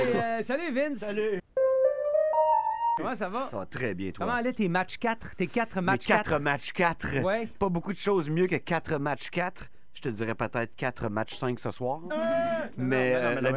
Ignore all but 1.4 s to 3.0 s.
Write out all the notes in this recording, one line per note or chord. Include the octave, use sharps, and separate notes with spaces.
C5
D5
D5
D#5
A#5
A5
A#5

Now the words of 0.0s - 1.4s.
Hey, euh, salut Vince! Salut.